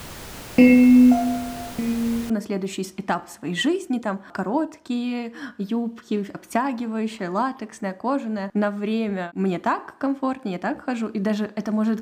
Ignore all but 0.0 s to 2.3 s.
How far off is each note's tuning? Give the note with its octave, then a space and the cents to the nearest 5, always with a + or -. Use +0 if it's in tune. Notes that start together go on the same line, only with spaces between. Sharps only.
B3 +20
F5 +0
A#3 -10